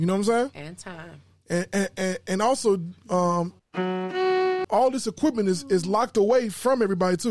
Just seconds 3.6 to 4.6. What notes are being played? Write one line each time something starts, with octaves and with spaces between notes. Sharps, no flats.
F#3
F#4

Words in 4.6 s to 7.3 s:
all this equipment is, is locked away from everybody too.